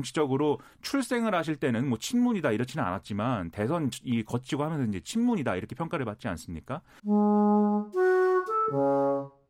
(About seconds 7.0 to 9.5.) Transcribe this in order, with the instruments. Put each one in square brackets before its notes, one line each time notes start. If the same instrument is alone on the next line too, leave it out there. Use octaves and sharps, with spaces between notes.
[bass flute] G#3
F#4
A4
C#3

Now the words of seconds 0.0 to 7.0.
치적으로 출생을 하실 때는 뭐 친문이다 이렇지는 않았지만 대선 이 거치고 하면서 이제 친문이다 이렇게 평가를 받지 않습니까?